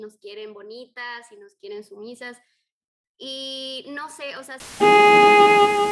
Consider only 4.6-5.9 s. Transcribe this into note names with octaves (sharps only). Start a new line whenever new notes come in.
G#4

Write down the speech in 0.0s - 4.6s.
nos quieren bonitas y nos quieren sumisas. Y no sé, o sea,